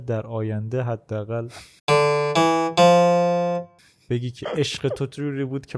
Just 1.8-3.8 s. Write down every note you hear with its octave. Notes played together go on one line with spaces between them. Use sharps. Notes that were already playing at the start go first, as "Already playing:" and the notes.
D3
E3
F3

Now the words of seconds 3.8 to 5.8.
بگی که عشق تو توری بود که